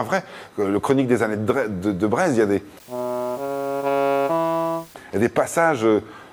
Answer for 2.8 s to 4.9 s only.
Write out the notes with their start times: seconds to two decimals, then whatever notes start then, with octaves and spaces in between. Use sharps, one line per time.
2.90 B2
3.37 C#3
3.83 C#3
4.29 E3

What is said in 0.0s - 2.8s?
Un vrai. Le Chronique des années de, de, Braise, il y, a des,